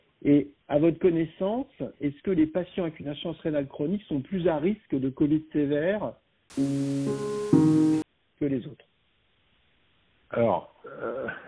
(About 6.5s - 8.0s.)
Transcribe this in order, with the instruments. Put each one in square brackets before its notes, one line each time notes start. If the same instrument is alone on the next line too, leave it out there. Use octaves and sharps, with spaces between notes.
[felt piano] C#3
G#3
D#3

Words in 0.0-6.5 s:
Et à votre connaissance, est-ce que les patients avec une insuffisance rénale chronique sont plus à risque de Covid sévère